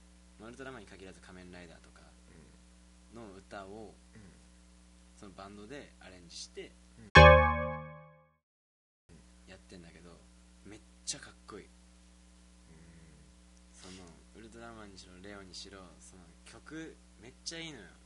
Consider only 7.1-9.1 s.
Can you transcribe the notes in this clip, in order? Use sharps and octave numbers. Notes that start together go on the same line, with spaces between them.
D#2 C5 D5 G#5 C#6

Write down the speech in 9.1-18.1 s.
やってんだけどめっちゃかっこいい。そのウルトラマンにしろレオにしろその曲めっちゃいいのよ。